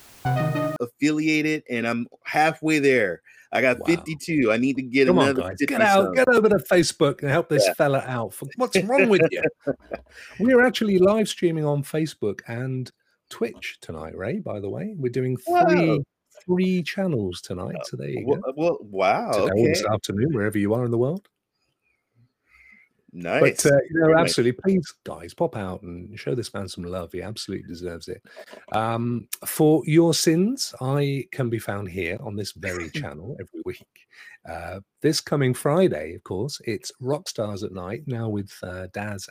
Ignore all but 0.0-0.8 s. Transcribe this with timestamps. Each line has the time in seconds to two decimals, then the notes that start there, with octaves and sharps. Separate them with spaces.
0.25 C3 F#5
0.36 D#5
0.40 D#3
0.55 D4 D#5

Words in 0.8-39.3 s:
affiliated and I'm halfway there. I got Wow. 52. I need to get Come on, guys, get out, some. get over to Facebook and help this Yeah. fella out. What's wrong with you? we are actually live streaming on Facebook and Twitch tonight, Ray. By the way, we're doing three Wow. three channels tonight. So there you go. well, wow. Today Okay. this afternoon, wherever you are in the world. Nice. But uh, you know, absolutely, please, guys, pop out and show this man some love. He absolutely deserves it. Um, for your sins, I can be found here on this very channel every week. Uh, this coming Friday, of course, it's Rockstars at Night now with uh, Daz